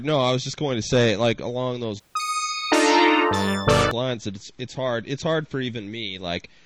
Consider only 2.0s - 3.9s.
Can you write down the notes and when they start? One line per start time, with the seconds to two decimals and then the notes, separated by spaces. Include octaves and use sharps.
2.15 D#6 C#7
2.72 D4 D#4 F4 A4 A#5
3.31 G2 A6
3.67 G1 B2 D#3 A4 D5